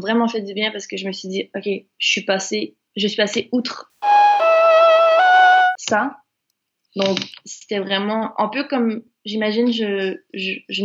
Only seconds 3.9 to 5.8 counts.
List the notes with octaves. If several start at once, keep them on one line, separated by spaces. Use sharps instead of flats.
G#5
E5
F#5